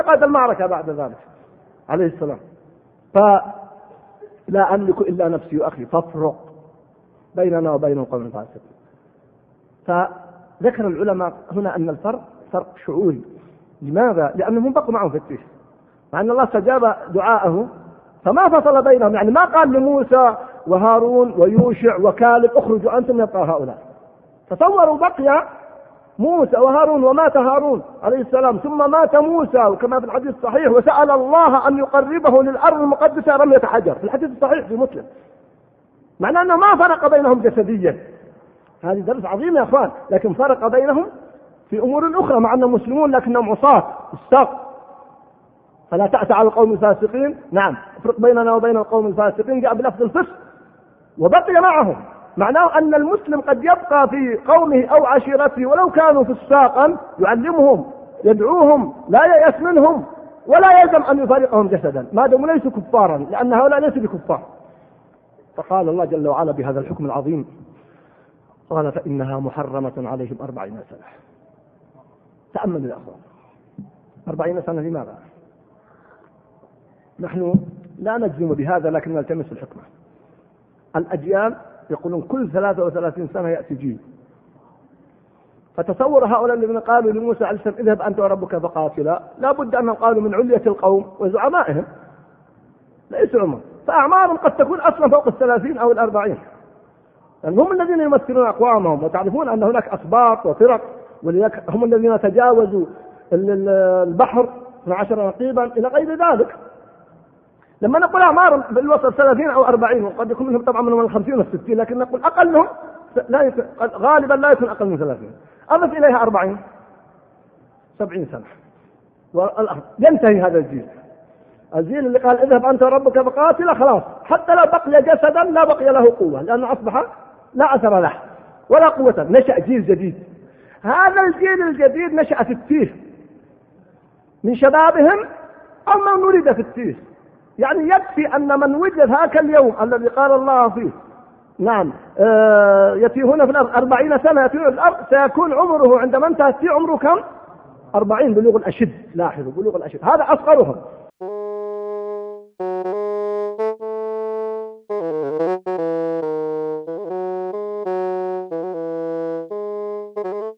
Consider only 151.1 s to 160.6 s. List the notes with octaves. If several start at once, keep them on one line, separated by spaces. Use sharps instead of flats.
F#3
G#3
F#3
F#3
G#3
A3
A3
G#3
E3
D#3
C#3
D#3
E3
F#3
F#3
E3
D#3
E3
G#3
E3
F#3
G#3
F#3
E3
F#3
E3
G#3
G#3
F#3
G#3
A3